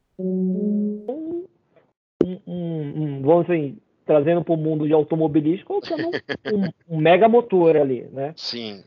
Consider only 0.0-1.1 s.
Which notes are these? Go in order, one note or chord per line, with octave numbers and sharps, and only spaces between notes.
F#3
G#3